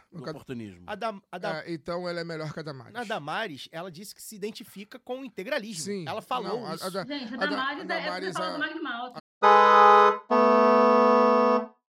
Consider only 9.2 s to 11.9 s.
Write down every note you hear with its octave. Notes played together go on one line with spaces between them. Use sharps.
G#3 G#4 A4 B4 D#6
A3 B3